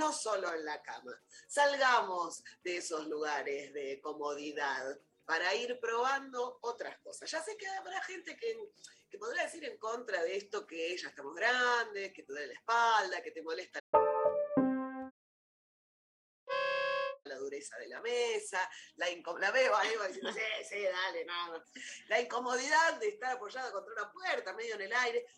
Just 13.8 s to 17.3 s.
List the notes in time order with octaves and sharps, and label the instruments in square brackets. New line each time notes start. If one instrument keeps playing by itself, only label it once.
[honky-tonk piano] A4 C5 D5 A5 D#6
D5
C4
[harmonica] C5 C#5